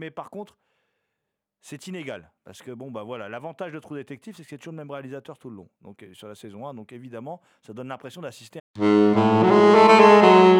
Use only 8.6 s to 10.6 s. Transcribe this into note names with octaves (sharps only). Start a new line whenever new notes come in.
G#2
A2
F#3
G#3
A3
A3
G#3
F#3